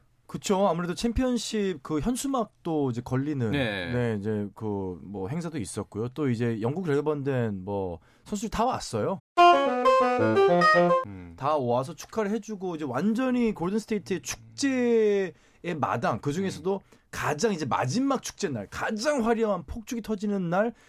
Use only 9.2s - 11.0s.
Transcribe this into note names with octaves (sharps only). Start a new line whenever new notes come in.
F4
C#4
B3
C5
B3
A2
G4
F3
D#5
F3
C5